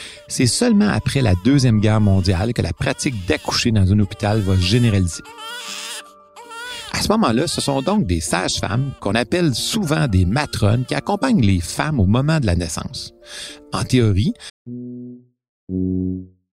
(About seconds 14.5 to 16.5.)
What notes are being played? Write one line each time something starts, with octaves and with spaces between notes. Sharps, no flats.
B2
F#2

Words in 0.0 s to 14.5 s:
C'est seulement après la Deuxième Guerre mondiale que la pratique d'accoucher dans un hôpital va généraliser. À ce moment-là, ce sont donc des sages-femmes qu'on appelle souvent des matrones qui accompagnent les femmes au moment de la naissance. En théorie,